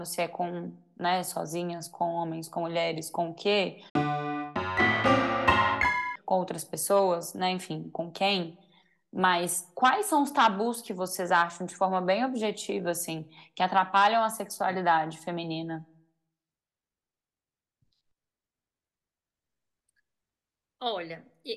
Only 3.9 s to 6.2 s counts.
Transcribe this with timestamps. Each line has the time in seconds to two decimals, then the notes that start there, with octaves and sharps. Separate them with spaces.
3.95 D3
4.56 F#2
4.77 G#1 A2 F#4 B6
5.04 C2 A#2 C4 C#4 G5 D6
5.48 A1 F#2 A#5 C6 A#6 E7
5.81 B5 G#6 C7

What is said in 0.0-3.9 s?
se é com, né, sozinhas, com homens, com mulheres, com o quê,